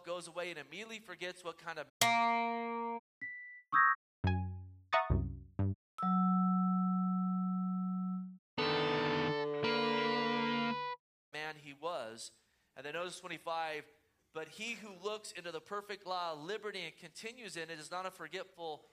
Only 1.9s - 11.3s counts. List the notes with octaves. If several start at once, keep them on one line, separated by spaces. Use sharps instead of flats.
A#3
B6
C#6 D#6 E6 G6 G#6 A#6
F#2 G#5
E5 F#5 A#5 C#6 D#6 A6
C2 F#2
G2
F#3 E6
D3 D#3 B3 A4
A#3 B4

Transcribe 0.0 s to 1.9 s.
goes away, and immediately forgets what kind of